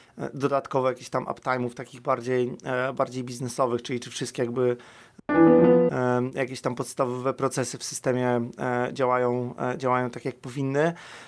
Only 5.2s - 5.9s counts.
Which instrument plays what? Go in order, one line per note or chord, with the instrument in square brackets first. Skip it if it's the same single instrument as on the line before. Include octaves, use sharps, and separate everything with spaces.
[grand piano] D4
[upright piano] E3
[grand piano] B3
[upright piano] F3
[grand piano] B3